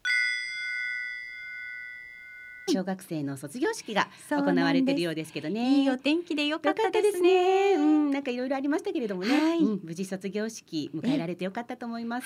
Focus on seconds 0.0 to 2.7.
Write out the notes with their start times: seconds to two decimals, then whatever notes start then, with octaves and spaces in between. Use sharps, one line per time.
0.05 F#6 B6 C7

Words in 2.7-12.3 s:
小学生の卒業式が行われているようですけどね。いいお天気でよかよったですすね。ね。うん、なんかいろいろありましたけれどもね、はい。うん、無事卒業式迎えられてよかったと思います。